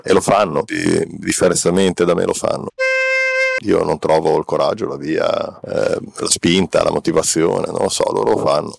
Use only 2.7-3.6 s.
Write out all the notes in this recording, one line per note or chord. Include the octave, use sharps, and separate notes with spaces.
C5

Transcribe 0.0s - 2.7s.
E lo fanno, di, differenzialmente da me lo fanno.